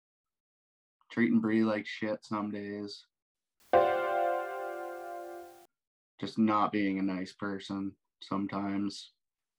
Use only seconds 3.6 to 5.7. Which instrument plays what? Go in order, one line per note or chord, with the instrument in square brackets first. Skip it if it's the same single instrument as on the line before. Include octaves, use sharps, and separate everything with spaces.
[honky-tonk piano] F4 G4 C5 D5 F5 F#5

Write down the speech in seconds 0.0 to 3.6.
treating Brie like shit some days,